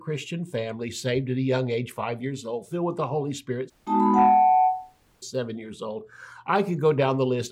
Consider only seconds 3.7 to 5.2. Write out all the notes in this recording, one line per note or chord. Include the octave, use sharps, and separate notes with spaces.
G#3 B3 D#4 F#4 A5
B5
F#5 A5